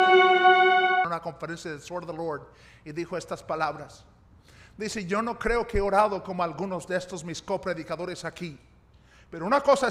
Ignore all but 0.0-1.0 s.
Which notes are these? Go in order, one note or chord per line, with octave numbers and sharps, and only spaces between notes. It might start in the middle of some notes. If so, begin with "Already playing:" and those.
Already playing: F#4 F#5
F#4 F#5